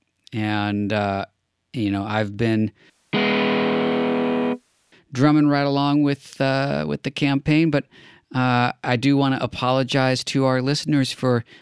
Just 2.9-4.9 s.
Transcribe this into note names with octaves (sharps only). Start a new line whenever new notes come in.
G#3 B3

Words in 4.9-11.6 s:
drumming right along with uh, with the campaign, but uh, I do want to apologize to our listeners for